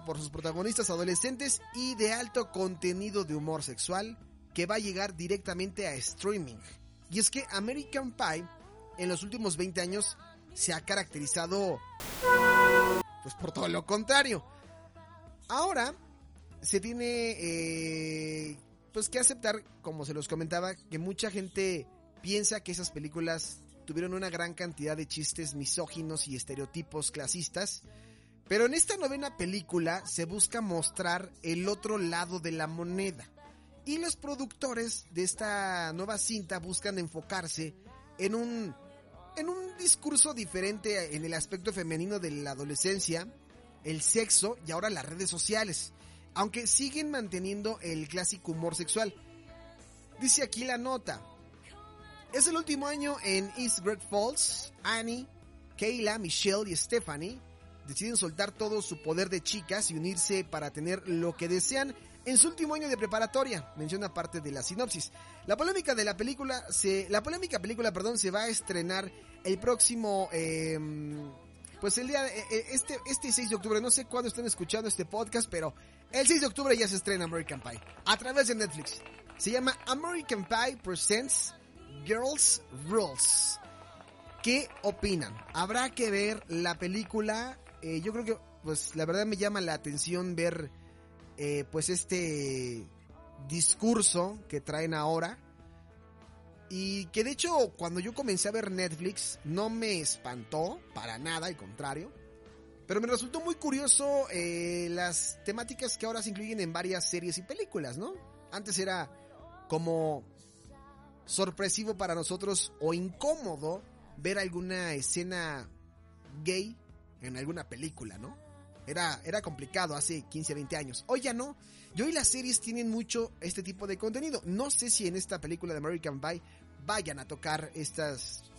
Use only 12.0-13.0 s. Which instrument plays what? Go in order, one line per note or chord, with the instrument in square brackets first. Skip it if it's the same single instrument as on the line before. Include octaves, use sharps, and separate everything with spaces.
[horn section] A#2 F#3 B4